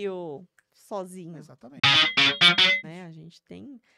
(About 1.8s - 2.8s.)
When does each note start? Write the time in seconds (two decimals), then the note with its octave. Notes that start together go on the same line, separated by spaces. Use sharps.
1.84 C#3
1.94 D#3
2.18 C#3
2.42 F3
2.59 F#3